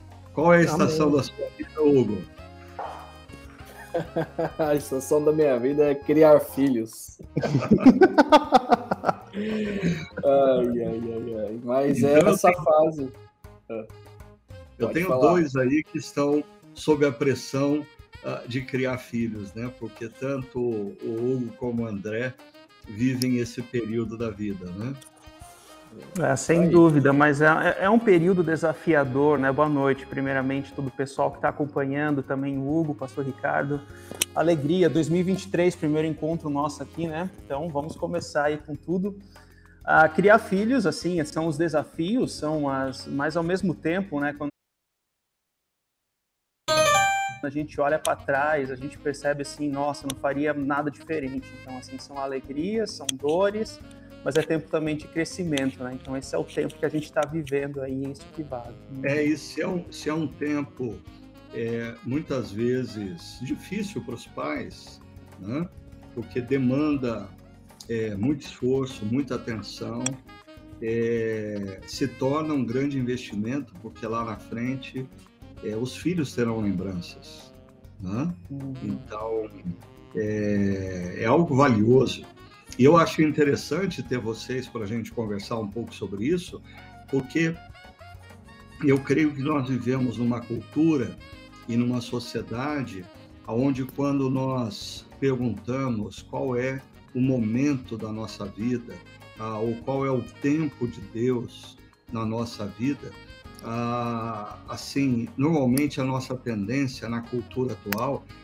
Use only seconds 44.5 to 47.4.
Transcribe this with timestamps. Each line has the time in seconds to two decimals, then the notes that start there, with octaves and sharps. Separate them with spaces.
46.68 D#4
46.77 D#5
46.86 D5
46.94 G5